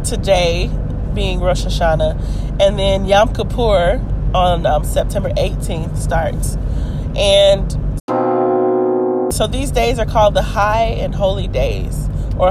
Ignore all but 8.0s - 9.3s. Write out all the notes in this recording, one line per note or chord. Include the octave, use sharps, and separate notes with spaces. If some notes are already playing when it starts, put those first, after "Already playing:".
B2 D#3 C4 F4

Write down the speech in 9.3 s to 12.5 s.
so these days are called the high and holy days or